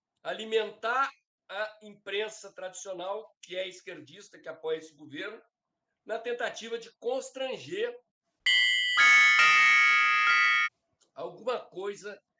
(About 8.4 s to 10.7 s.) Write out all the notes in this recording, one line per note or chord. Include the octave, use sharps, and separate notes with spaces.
B6 C7 F#7 G7
D#6 F6 G#6 A6 C#7
D#6 F6 A#6 C7 D7 E7
F6 B6